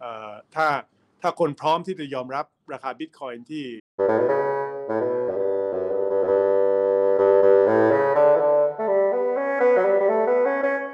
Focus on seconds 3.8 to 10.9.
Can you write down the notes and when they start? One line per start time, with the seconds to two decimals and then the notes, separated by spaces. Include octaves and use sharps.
3.98 G2
4.08 A2
4.18 B2
4.28 C#3
4.88 A2
5.01 B2
5.28 F#2
5.36 G2
5.73 F#2
5.91 G2
6.10 G2
6.23 F#2
6.27 G2
7.18 G2
7.42 G2
7.66 A2
7.91 C#3
8.15 D3
8.36 E3
8.39 D3
8.79 A3
8.87 G3
9.12 B3
9.36 C#4
9.60 B3
9.77 F#3
9.85 G3
10.00 G3
10.08 A3
10.27 B3
10.45 C#4
10.63 C#4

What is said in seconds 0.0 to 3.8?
ถ้าถ้าคนพร้อมที่จะยอมรับราคาบิตคอยน์ที่